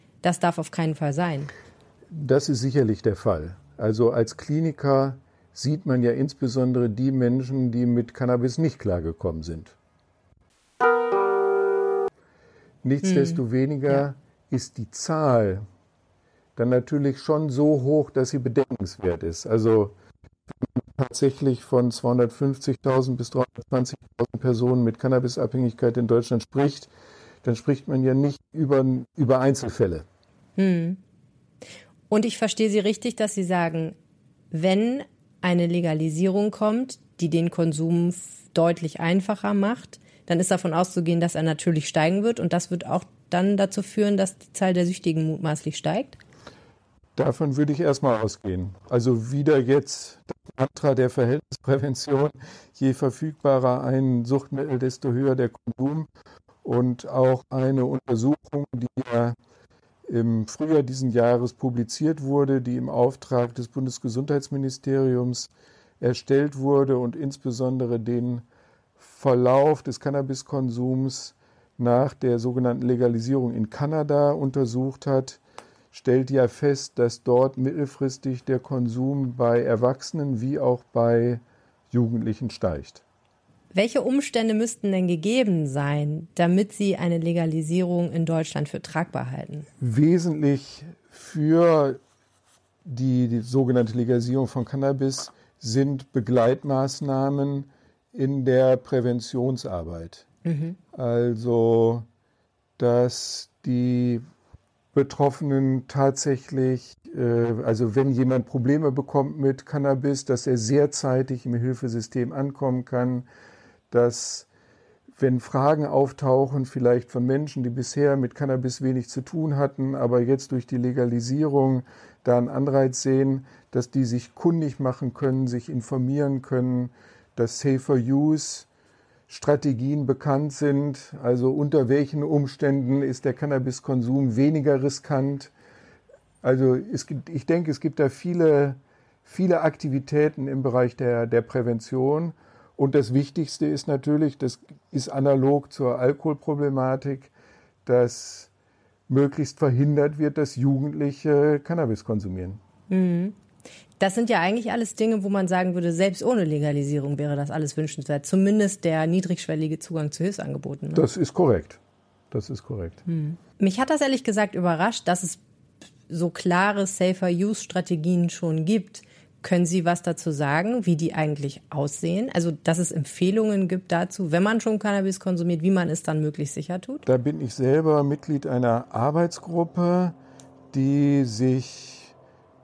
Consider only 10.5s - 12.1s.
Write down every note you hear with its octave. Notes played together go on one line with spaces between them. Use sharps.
B3 A#4
G3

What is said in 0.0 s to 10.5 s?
das darf auf keinen Fall sein. Das ist sicherlich der Fall. Also als Kliniker sieht man ja insbesondere die Menschen, die mit Cannabis nicht klargekommen sind.